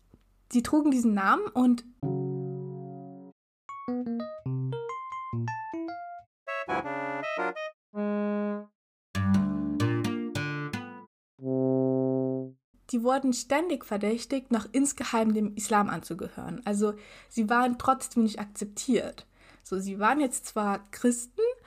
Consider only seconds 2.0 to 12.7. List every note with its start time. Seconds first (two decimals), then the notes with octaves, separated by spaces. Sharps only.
2.03 C#3 F#3
3.69 C#6
3.88 B3
4.06 A#3
4.20 D#5
4.46 C3
4.73 A#4
4.89 C6
5.12 C6
5.33 A#2
5.48 A5
5.74 E4
5.88 F5
6.48 C#5 E5
6.68 D2 G2 F3 E4 F#4 G#5
6.84 C#3 D4
7.23 D#5 E5
7.38 F#3 D4 F4 A#4
7.56 D#5
7.96 G#3
9.15 G2
9.34 D2
9.80 A#2
10.04 A#3
10.35 D3
10.73 B3
11.41 C3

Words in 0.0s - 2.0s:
Die trugen diesen Namen und